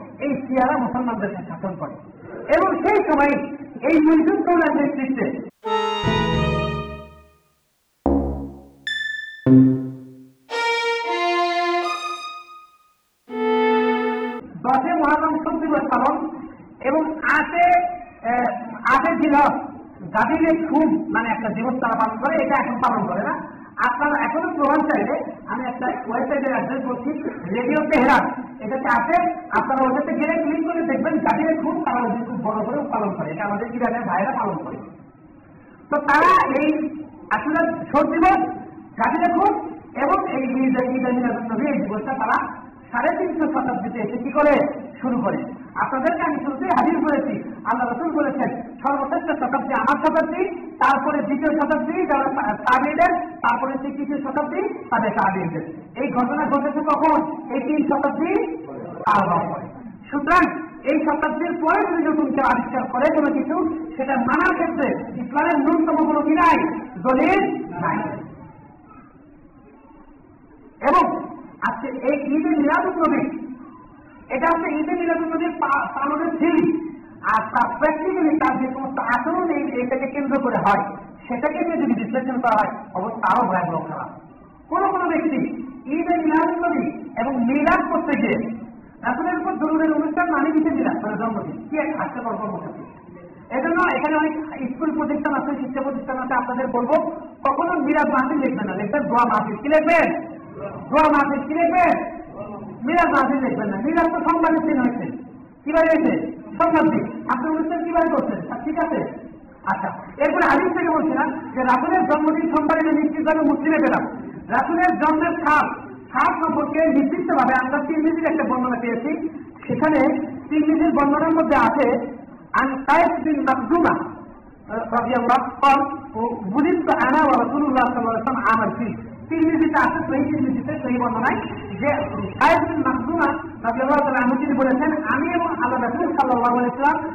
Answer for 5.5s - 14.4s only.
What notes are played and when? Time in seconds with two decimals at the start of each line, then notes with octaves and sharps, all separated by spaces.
5.64 G#3 A4 A#5
6.03 D#1 B2 E3 A3 B4
6.34 D2 D#5
8.06 C#2
8.87 A6
9.46 C3
10.50 A#4
11.05 F4
11.84 D#6
13.33 B3 A4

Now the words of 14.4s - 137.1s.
দশে মহারম দিবস পালন এবং আটে আটে দিন জাতিদের খুব মানে একটা দিবস তারা পালন করে, এটা এখন পালন করে না। আপনারা এখনও প্রমাণ চাইলে আমি একটা ওয়েবসাইটের অ্যাড্রেস বলছি রেডিও তেহরান এটাতে আছে, আপনারা ওটাতে গেলে ক্লিক করে দেখবেন গাদিলে খুব তারা খুব বড় করে পালন করে। এটা আমাদের ইরানের ভাইরা পালন করে। তো তারা এই আসলে শোক দিবস গাদিলে খুব, এবং এই ঈদ ঈদ নবী এই দিবসটা তারা সাড়ে তিনশো শতাব্দীতে এসে কি করে? শুরু করে। আপনাদেরকে আমি শুরুতে হাজির করেছি আল্লাহ রসুল বলেছেন সর্বশ্রেষ্ঠ শতাব্দী আমার শতাব্দী, তারপরে দ্বিতীয় শতাব্দী যারা তামিলের তারপরে কিছু শতাব্দী তাদের দিয়েছে এই ঘটনা ঘটেছে কখন? এই তিন শতাব্দী সুতরাং এই শতাব্দীর পরে যদি নতুন কেউ আবিষ্কার করে কোনো কিছু, সেটা মানার ক্ষেত্রে ইসলামের ন্যূনতম কোনো কি নাই? দলিল নাই। এবং আজকে এই ঈদে মিলাদুল নবী এটা হচ্ছে ঈদে মিলাদুল নবীর পালনের থিরি আর তার প্র্যাকটিক্যালি তার যে সমস্ত আচরণ এটাকে কেন্দ্র করে হয়, সেটাকে নিয়ে যদি বিশ্লেষণ করা হয়, অবস্থা আরও ভয়াবহ খারাপ কোন কোন ব্যক্তি ঈদে মিলাদুল নবী এবং মিলাদ করতে গিয়ে রাসুলের উপর দরুদের অনুষ্ঠান মানে দিতে মিলাদ মানে জন্মদিন, কি এক হাস্যকর কর্মসূচি এজন্য এখানে অনেক স্কুল প্রতিষ্ঠান আছে, শিক্ষা প্রতিষ্ঠান আছে, আপনাদের বলব, কখনো মিরাজ মাহফিল লিখবেন না। লিখবেন, দোয়া মাহফিল। কি লিখবেন? দোয়া মাহফিল কি লিখবেন? মিরাজ আপনি দেখবেন না। মিরাজ তো সোমবারের দিন হয়েছে। কিবার হয়েছে? সোমবার দিন আপনি অনুষ্ঠান কিবার করছেন? ঠিক আছে। আচ্ছা এরপরে আমি থেকে বলছিলাম যে রাসুলের জন্মদিন সম্পর্কে নিশ্চিতভাবে মুসলিমে পেলাম। রাসুলের জন্মের সাপ সাপ সম্পর্কে নির্দিষ্টভাবে আমরা তিন দিনের একটা বর্ণনা পেয়েছি। সেখানে তিন দিনের বর্ণনার মধ্যে আছে আনটাইপ বিন মাকজুমা রাজিয়াল্লাহ কল বুলিত আনা ওয়া রাসূলুল্লাহ সাল্লাল্লাহু আলাইহি আমার আমার তিরমিজিতে আছে সেই তিরমিজিতে সেই বর্ণনায় যে সাহেবিন মাহদুমা রাজিউল্লাহ তালা আহমদ তিনি বলেছেন, আমি এবং আল্লাহ রাসুল সাল্লাহ বলেছিলাম